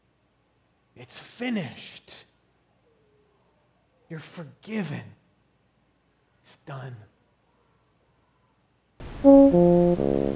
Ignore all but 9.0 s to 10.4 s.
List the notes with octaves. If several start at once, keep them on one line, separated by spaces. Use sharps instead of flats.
C#4
F3
C#2